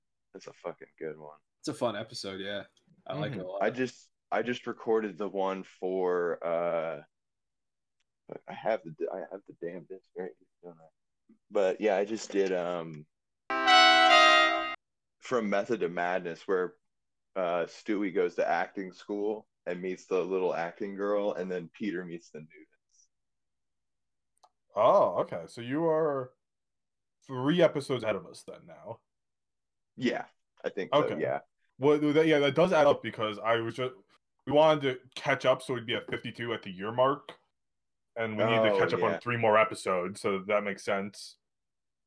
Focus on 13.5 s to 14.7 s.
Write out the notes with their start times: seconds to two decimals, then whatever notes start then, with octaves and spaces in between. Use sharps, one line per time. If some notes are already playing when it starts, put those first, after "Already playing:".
Already playing: C4 E4 G4
13.67 E5 F#5
14.09 D#5 F5